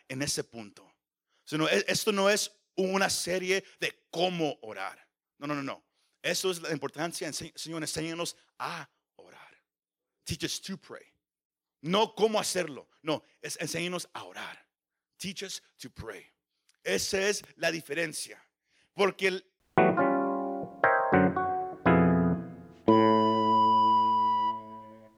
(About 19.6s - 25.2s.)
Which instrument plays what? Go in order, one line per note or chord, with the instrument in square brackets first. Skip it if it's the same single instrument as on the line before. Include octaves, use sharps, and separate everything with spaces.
[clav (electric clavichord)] E3 F#3 G3 A3 B3 F#4
G3 C#4 F4
A#4 C5 C#5 D#5 E5 G5
F#2 D3 F#3 C5 F#5
F#4
F2 B2 B3 E4 G#4 F5
[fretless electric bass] A2 [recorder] B5